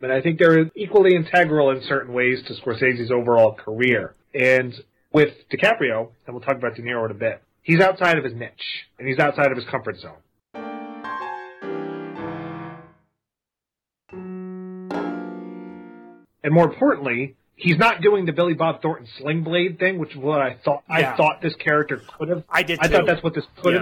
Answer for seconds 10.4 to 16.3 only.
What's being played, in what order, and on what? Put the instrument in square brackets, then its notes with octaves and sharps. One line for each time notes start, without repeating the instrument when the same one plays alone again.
[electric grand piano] A3 A#3 D4 D5 G5
A5 C6 C#6 G6 G#6 A#6
F#4 C5 G#5 A5
E3 G3 A#3 C#4 D4 G4
C#2 G#2 E3 A5
[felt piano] F#3 E7
[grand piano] F3 A#3 [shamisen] G#3 E4 [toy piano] D4 B4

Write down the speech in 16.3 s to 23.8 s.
And more importantly, he's not doing the Billy Bob Thornton sling blade thing, which is what I thought. Yeah. I thought this character could have. I did I thought that's what this could Yeah.